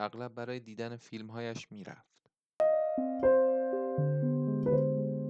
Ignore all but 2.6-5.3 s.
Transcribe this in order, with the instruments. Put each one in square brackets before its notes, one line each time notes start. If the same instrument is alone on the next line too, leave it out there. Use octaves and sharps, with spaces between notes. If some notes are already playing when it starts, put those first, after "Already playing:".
Already playing: [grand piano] D#5 [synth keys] F5
[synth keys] D5
C4
[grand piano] C5 [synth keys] D5
[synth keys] D5
G4
D3
B3
G#3
[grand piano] B4
[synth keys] D3 [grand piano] C5
[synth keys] G#3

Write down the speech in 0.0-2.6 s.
اغلب برای دیدن فیلمهایش می رفت.